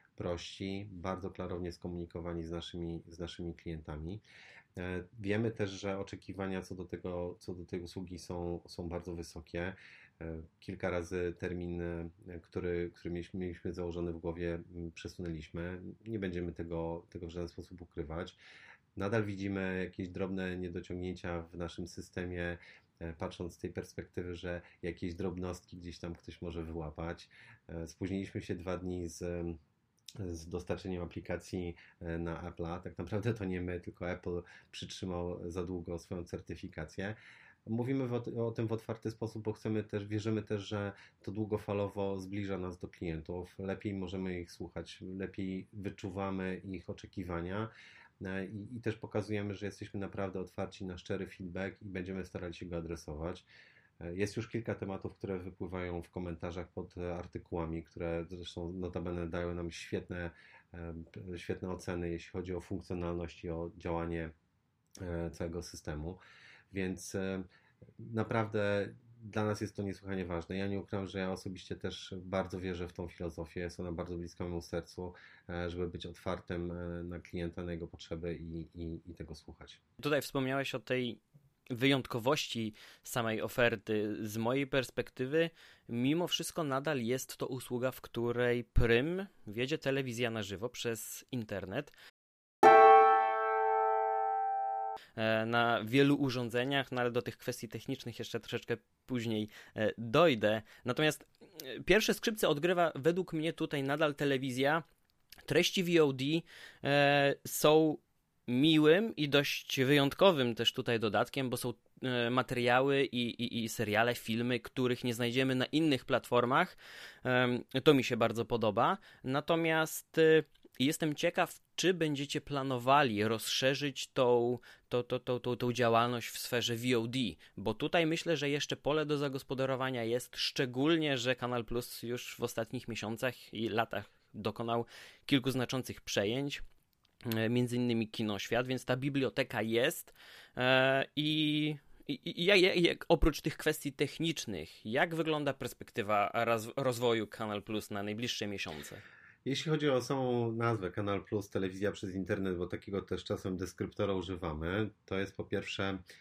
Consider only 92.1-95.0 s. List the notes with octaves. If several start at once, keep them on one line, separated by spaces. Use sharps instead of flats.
A4 E5 G5 C#6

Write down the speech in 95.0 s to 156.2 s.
e, na wielu urządzeniach, no ale do tych kwestii technicznych jeszcze troszeczkę później e, dojdę. Natomiast e, pierwsze skrzypce odgrywa według mnie tutaj nadal telewizja. Treści VOD są miłym i dość wyjątkowym też tutaj dodatkiem, bo są materiały i, i, i, seriale, filmy, których nie znajdziemy na innych platformach. To mi się bardzo podoba. Natomiast e, jestem ciekaw, czy będziecie planowali rozszerzyć tą, tą, tą, tą, tą, tą działalność w sferze VOD, bo tutaj myślę, że jeszcze pole do zagospodarowania jest, szczególnie, że Kanal Plus już w ostatnich miesiącach i latach dokonał kilku znaczących przejęć. E, między innymi Kinoświat, więc ta biblioteka jest e, i i, i, jak, oprócz tych kwestii technicznych, jak wygląda perspektywa rozwoju Kanal Plus na najbliższe miesiące? Jeśli chodzi o samą nazwę Kanal Plus, telewizja przez internet, bo takiego też czasem deskryptora używamy, to jest po pierwsze